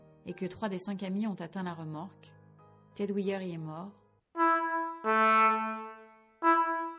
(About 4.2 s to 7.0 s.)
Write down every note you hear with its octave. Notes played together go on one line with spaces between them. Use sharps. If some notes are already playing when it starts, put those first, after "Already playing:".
E4
A3
E4